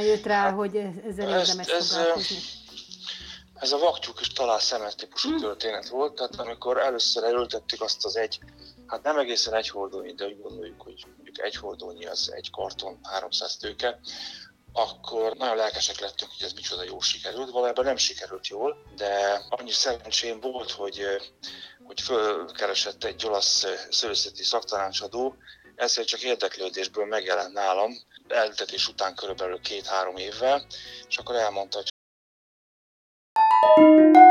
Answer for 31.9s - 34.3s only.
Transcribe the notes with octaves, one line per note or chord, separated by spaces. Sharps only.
A5
B5
D#5
D#4
F4
F#5